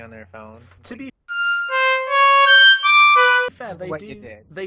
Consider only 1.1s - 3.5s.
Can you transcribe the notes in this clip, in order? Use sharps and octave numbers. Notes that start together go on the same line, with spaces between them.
F6
C5
C#5
G6
D6
B4